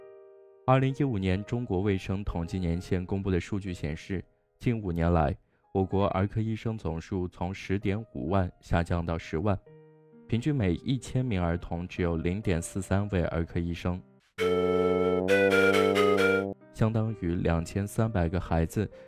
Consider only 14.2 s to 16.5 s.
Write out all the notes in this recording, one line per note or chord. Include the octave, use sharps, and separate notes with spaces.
F#2 A4
G2 B4
A#4
A4
G#4
A#4